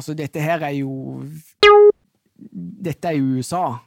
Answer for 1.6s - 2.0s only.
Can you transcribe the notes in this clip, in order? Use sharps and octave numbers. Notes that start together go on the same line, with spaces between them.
G#4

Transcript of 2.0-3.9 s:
Dette er jo USA.